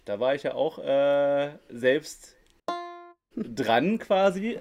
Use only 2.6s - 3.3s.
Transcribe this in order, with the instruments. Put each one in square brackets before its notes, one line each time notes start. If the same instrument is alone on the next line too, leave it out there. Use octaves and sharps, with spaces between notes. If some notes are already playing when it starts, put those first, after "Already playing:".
[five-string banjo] F4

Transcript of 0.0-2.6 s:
Da war ich ja auch äh, selbst